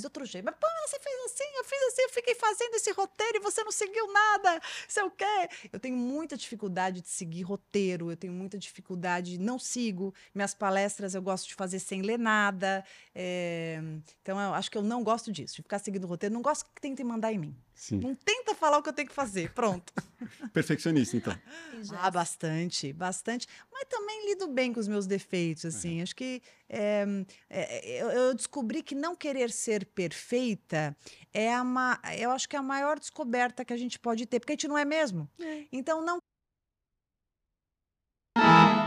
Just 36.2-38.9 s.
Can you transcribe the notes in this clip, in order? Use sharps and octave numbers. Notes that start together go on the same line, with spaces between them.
E3 G#3 A#3 E4 A4